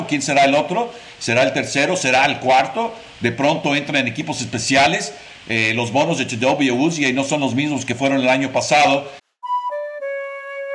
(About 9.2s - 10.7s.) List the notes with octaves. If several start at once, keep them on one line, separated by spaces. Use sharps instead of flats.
B5
D5
C#5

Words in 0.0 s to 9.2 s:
¿Quién será el otro? ¿Será el tercero? ¿Será el cuarto? De pronto entra en equipos especiales. Eh, los bonos de Chidobe y no son los mismos que fueron el año pasado